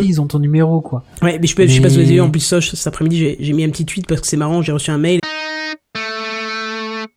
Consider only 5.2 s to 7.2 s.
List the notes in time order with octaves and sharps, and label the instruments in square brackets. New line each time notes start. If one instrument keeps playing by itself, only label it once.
[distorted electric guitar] D#4
A3